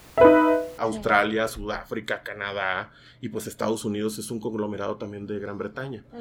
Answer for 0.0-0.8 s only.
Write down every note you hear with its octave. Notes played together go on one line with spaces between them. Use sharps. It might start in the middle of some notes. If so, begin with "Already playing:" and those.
D#4 B4 E5